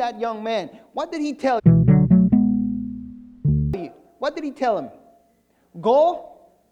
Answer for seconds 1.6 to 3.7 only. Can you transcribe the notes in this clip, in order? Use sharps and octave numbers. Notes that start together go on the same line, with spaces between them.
C#2 B2 E3
D3 F#3
F#3 A3
G#3 B3
D2 D3